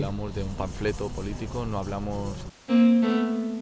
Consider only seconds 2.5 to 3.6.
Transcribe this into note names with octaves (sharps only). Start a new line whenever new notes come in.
A#3 C4
A3 B3